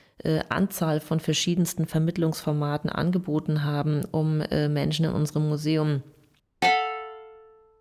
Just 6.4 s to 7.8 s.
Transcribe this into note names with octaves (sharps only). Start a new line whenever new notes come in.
A4 F5 F#5 B5